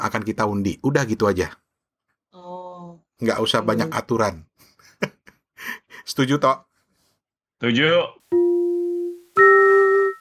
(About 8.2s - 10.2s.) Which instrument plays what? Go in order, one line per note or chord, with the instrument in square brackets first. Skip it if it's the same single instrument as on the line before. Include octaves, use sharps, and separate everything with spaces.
[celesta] F4
[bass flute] G4 [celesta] E6 A#6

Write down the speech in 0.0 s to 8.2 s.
akan kita undi. Udah gitu aja. Oh nggak usah hmm. banyak aturan. Setuju toh setuju.